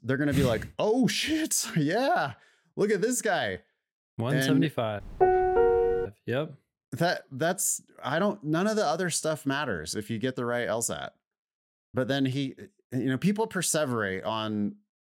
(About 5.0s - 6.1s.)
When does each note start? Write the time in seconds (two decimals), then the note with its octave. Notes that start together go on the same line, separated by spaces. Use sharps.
5.21 F#4
5.56 A#4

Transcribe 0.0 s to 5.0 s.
They're going to be like, oh shit. Yeah. Look at this guy. 175.